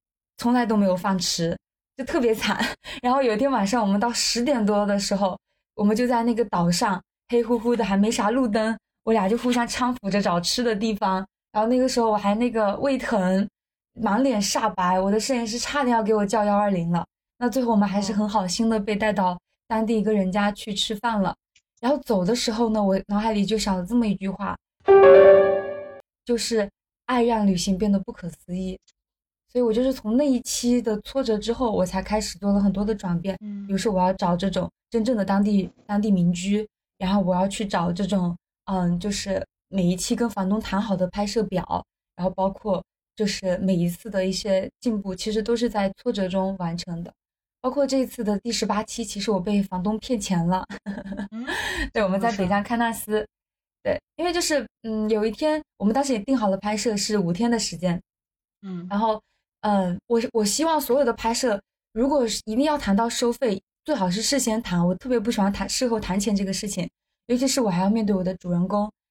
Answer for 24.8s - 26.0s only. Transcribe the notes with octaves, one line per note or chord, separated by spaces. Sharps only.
G4
C#5
D5
D5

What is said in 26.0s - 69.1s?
就是爱让旅行变得不可思议。所以我就是从那一期的挫折之后，我才开始做了很多的转变。嗯比如说我要找这种真正的当地当地民居，然后我要去找这种嗯，就是每一期跟房东谈好的拍摄表，然后包括就是每一次的一些进步，其实都是在挫折中完成的。包括这一次的第十八期，其实我被房东骗钱了。嗯对，我们在北疆喀纳斯，对，因为就是嗯，有一天我们当时也定好了拍摄是五天的时间，嗯然后嗯，我我希望所有的拍摄，如果是一定要谈到收费，最好是事先谈。我特别不喜欢谈事后谈钱这个事情，尤其是我还要面对我的主人公。